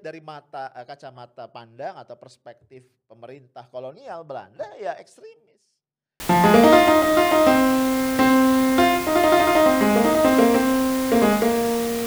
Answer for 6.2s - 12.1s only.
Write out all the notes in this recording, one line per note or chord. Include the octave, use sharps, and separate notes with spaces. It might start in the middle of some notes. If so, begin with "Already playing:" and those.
F3
G#3
A#3
D#4
F4
D#4
D#4
F4
D#4
C4
C4
F4
D#4
F4
D#4
F4
D#4
F4
D#4
C4
G#3
A#3
D#4
D#4
C4
A#3
C4
A#3
G#3
A#3